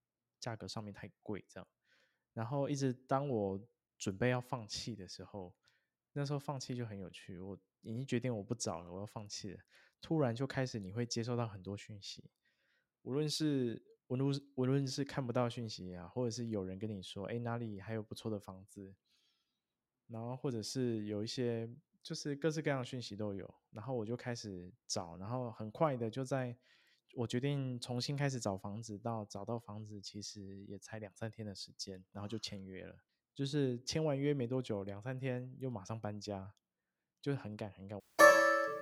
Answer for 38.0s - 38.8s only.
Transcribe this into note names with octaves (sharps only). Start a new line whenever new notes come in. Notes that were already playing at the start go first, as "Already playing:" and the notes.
E4 A4 C#5 D5 E5